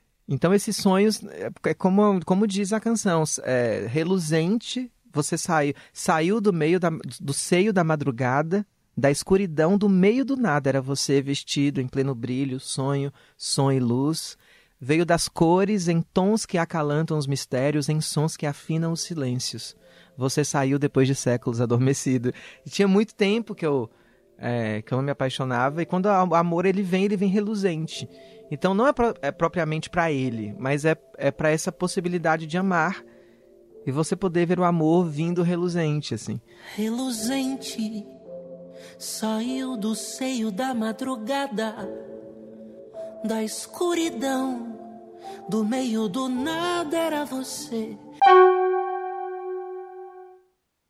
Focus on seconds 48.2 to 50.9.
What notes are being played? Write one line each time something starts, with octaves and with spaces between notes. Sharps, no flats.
F#4 G5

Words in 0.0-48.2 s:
então esses sonhos, é é como, como diz a canção, é, reluzente, você saiu, saiu do meio da, do seio da madrugada, da escuridão, do meio do nada, era você vestido em pleno brilho, sonho, som e luz. Veio das cores em tons que acalantam os mistérios, em sons que afinam os silêncios. Você saiu depois de séculos adormecido. E tinha muito tempo que eu é, que eu não me apaixonava, e quando o amor ele vem, ele vem reluzente. Então não é, pro- é propriamente para ele, mas é, é para essa possibilidade de amar e você poder ver o amor vindo reluzente, assim. reluzente saiu do seio da madrugada, da escuridão, do meio do nada era você,